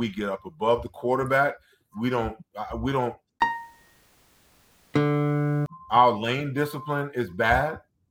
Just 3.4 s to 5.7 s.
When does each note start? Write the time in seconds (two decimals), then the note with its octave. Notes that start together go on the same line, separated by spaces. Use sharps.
3.42 A#5
4.95 D3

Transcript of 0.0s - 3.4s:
We get up above the quarterback. We don't. uh, We don't.